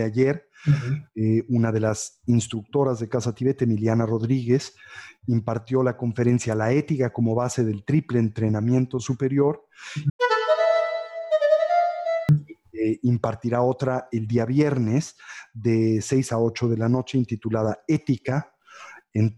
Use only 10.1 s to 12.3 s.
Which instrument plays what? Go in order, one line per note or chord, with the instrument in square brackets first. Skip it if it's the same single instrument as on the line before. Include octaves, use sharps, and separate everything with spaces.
[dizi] B4
A4
D#5
E5
D#5
D5
D#5
E5
F5
E5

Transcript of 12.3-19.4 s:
Eh, impartirá otra el día viernes de 6 a 8 de la noche intitulada Ética en